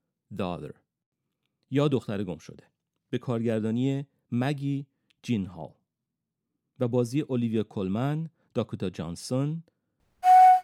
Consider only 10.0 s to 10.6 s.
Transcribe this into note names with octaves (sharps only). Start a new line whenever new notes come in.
F#5